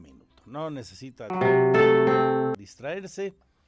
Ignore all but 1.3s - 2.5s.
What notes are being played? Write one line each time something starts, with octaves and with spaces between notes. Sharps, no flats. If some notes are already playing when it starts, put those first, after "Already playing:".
Already playing: F#3
C3
A3 A4
C4